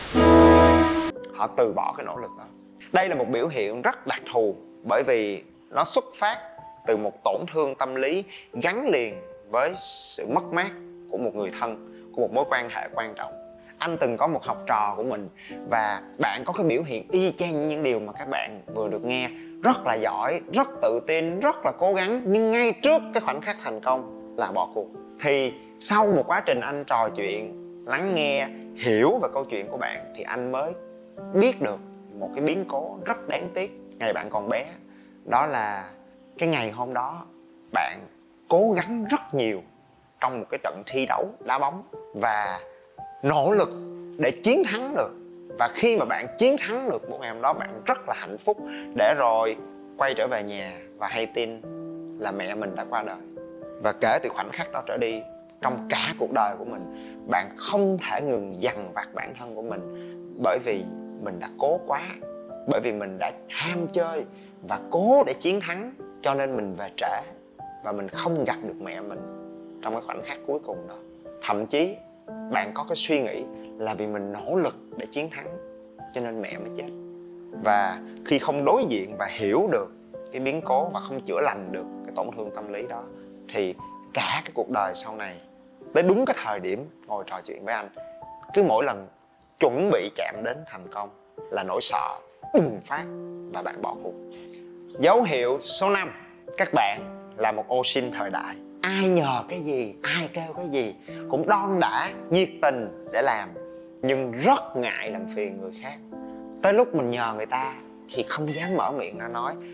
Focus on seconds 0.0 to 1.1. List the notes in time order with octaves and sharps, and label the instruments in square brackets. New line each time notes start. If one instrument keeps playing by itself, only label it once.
[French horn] E2 [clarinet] B3 [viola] D#4 E4 [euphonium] A4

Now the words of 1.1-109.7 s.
Họ từ bỏ cái nỗ lực đó. Đây là một biểu hiện rất đặc thù, bởi vì nó xuất phát từ một tổn thương tâm lý gắn liền với sự mất mát của một người thân, của một mối quan hệ quan trọng anh từng có một học trò của mình và bạn có cái biểu hiện y chang như những điều mà các bạn vừa được nghe. Rất là giỏi, rất tự tin, rất là cố gắng, nhưng ngay trước cái khoảnh khắc thành công là bỏ cuộc. Thì sau một quá trình anh trò chuyện, lắng nghe, hiểu về câu chuyện của bạn thì anh mới biết được một cái biến cố rất đáng tiếc ngày bạn còn bé. Đó là cái ngày hôm đó bạn cố gắng rất nhiều trong một cái trận thi đấu đá bóng và nỗ lực để chiến thắng được. Và khi mà bạn chiến thắng được một ngày hôm đó, bạn rất là hạnh phúc để rồi quay trở về nhà và hay tin là mẹ mình đã qua đời. Và kể từ khoảnh khắc đó trở đi, trong cả cuộc đời của mình, bạn không thể ngừng dằn vặt bản thân của mình bởi vì mình đã cố quá, bởi vì mình đã ham chơi và cố để chiến thắng, cho nên mình về trễ và mình không gặp được mẹ mình trong cái khoảnh khắc cuối cùng đó. Thậm chí bạn có cái suy nghĩ là vì mình nỗ lực để chiến thắng, cho nên mẹ mới chết. Và khi không đối diện và hiểu được cái biến cố và không chữa lành được cái tổn thương tâm lý đó, thì cả cái cuộc đời sau này, tới đúng cái thời điểm ngồi trò chuyện với anh, cứ mỗi lần chuẩn bị chạm đến thành công là nỗi sợ bùng phát và bạn bỏ cuộc. Dấu hiệu số 5 các bạn là một ô sin thời đại ai nhờ cái gì, ai kêu cái gì cũng đon đã nhiệt tình để làm. Nhưng rất ngại làm phiền người khác. Tới lúc mình nhờ người ta thì không dám mở miệng ra nói